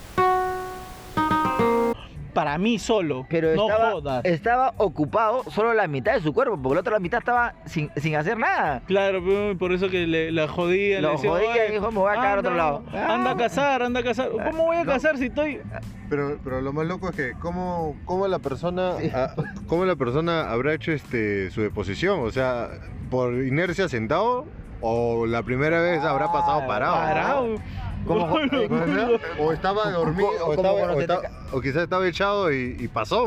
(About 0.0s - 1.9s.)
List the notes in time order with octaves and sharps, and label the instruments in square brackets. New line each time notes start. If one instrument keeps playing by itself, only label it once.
[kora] F#4
D#4
D#4
C4
A#3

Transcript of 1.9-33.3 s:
para mí solo. Pero no estaba, jodas. estaba ocupado solo la mitad de su cuerpo, porque la otra mitad estaba sin, sin hacer nada. Claro, pero por eso que le, la jodía. Lo le decía, jodía y "Oye, dijo, "Me voy a cagar a otro anda, lado". Anda a cazar, anda a cazar. ¿Cómo voy a No. cazar si estoy.? Pero, pero lo más loco es que cómo, cómo la persona ah, cómo la persona habrá hecho este su deposición, o sea, por inercia sentado o la primera vez habrá pasado parado. Parado. ¿Cómo? ¿no? O estaba dormido, ¿Cómo o, estaba, o, estaba- o quizás estaba echado y, y pasó,